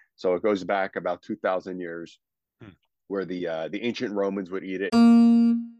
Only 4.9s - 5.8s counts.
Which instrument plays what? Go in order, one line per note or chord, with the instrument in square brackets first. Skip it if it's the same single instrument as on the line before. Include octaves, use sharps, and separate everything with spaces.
[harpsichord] A#3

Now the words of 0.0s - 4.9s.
So it goes back about two thousand years, hmm. where the uh, the ancient Romans would eat it.